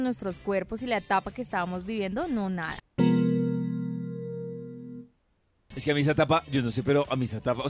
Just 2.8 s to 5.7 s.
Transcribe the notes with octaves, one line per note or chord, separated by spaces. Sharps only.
C3 F3 G#3 B3 A#4